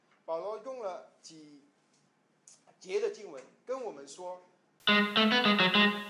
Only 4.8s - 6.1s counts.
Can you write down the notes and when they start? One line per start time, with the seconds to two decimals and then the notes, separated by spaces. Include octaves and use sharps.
4.89 G#3
5.17 A3
5.32 B3
5.45 G#3
5.60 F#3
5.75 G#3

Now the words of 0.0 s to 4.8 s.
保罗用了几节的经文跟我们说，